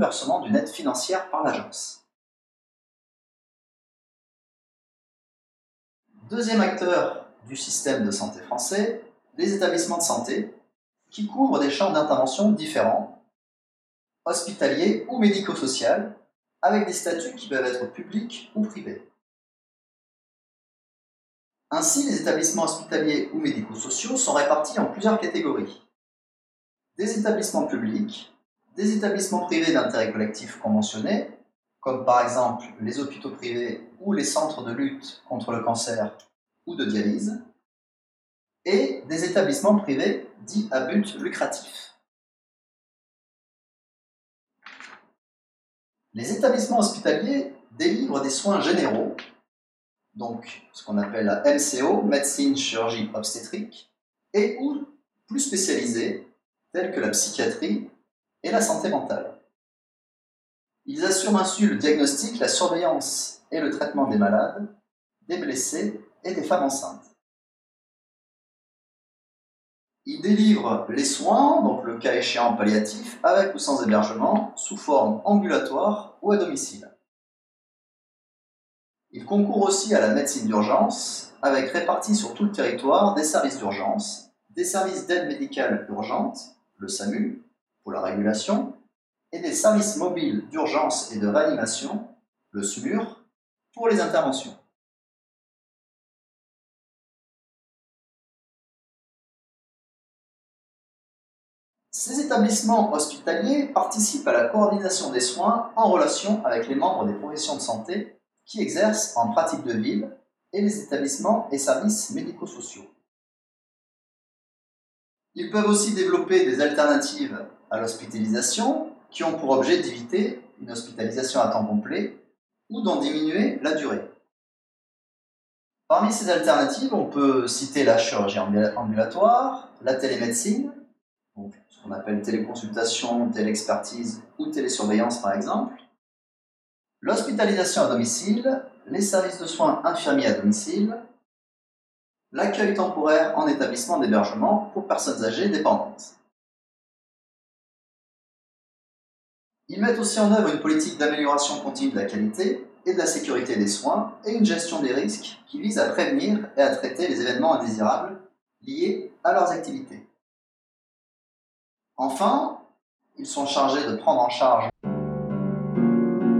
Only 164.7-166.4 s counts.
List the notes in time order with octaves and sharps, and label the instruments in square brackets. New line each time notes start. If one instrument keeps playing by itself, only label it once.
[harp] D2 D3 G3
D2 D3 G3
F3 A#3 C#4 F#4
F3 A#3 C#4 F#4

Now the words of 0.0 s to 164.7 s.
versement d'une aide financière par l'agence. Deuxième acteur du système de santé français, les établissements de santé qui couvrent des champs d'intervention différents, hospitaliers ou médico-social, avec des statuts qui peuvent être publics ou privés. Ainsi, les établissements hospitaliers ou médico-sociaux sont répartis en plusieurs catégories. Des établissements publics, des établissements privés d'intérêt collectif conventionnés, comme par exemple les hôpitaux privés ou les centres de lutte contre le cancer ou de dialyse, et des établissements privés dits à but lucratif. Les établissements hospitaliers délivrent des soins généraux, donc ce qu'on appelle la MCO, médecine, chirurgie, obstétrique, et ou plus spécialisés, tels que la psychiatrie et la santé mentale. Ils assurent ainsi le diagnostic, la surveillance et le traitement des malades, des blessés et des femmes enceintes. Il délivre les soins, donc le cas échéant palliatif, avec ou sans hébergement, sous forme ambulatoire ou à domicile. Il concourt aussi à la médecine d'urgence, avec répartis sur tout le territoire des services d'urgence, des services d'aide médicale urgente, le SAMU, pour la régulation, et des services mobiles d'urgence et de réanimation, le SMUR, pour les interventions. Ces établissements hospitaliers participent à la coordination des soins en relation avec les membres des professions de santé qui exercent en pratique de ville et les établissements et services médico-sociaux. Ils peuvent aussi développer des alternatives à l'hospitalisation qui ont pour objet d'éviter une hospitalisation à temps complet ou d'en diminuer la durée. Parmi ces alternatives, on peut citer la chirurgie ambulatoire, la télémédecine, ce qu'on appelle téléconsultation, téléexpertise ou télésurveillance par exemple, l'hospitalisation à domicile, les services de soins infirmiers à domicile, l'accueil temporaire en établissement d'hébergement pour personnes âgées dépendantes. Ils mettent aussi en œuvre une politique d'amélioration continue de la qualité et de la sécurité des soins et une gestion des risques qui vise à prévenir et à traiter les événements indésirables liés à leurs activités. Enfin, ils sont chargés de prendre en charge